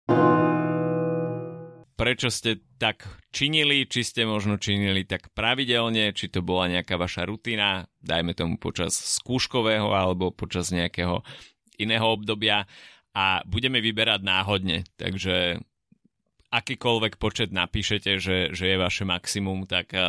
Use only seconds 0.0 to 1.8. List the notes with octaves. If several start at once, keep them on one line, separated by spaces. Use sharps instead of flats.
B2 E3 D#4 F4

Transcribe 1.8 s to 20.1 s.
prečo ste tak činili, či ste možno činili tak pravidelne, či to bola nejaká vaša rutina, dajme tomu počas skúškového alebo počas nejakého iného obdobia a budeme vyberať náhodne, takže akýkoľvek počet napíšete, že, že je vaše maximum, tak